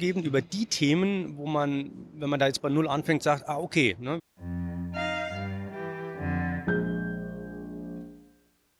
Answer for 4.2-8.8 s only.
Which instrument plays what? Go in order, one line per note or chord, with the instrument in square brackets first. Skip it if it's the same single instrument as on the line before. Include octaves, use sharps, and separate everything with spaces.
[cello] F2
D#4 F5
G2
E3 G4
F2 D3
[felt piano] A#1 G#3 G6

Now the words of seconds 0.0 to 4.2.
geben über die Themen, wo man, wenn man da jetzt bei Null anfängt, sagt, ah, okay, ne,